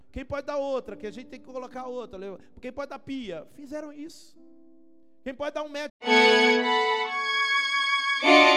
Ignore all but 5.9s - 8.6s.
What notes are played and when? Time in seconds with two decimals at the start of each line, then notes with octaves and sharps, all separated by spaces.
6.06 A3 B3 A4 F#5 G#6 C#7
6.60 A4 F#5 B5
7.09 C#6 G#6
8.24 D4 F4 F#4 D#5 D6 C#7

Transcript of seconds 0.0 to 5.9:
Quem pode dar outra? Que a gente tem que colocar outra. Quem pode dar pia? Fizeram isso. Quem pode dar um metro